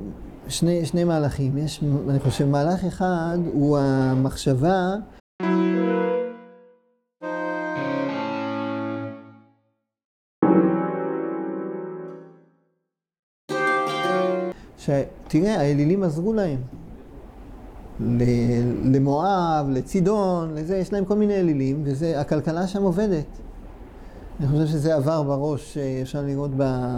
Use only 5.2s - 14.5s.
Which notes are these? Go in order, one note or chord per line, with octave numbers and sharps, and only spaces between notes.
F#3 E4
A#3 B4
F3 D#4 C5
C#3 C#4
A2 C#4 A5
E3 F#3 G3 A3 C4 C#4
D#4 G4 C5
F5
A#4 F5 G5 C6
F#3 F4